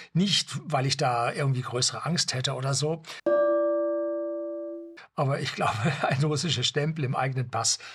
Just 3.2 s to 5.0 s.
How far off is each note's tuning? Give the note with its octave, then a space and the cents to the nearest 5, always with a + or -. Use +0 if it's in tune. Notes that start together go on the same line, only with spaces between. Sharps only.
E4 +35 D5 -5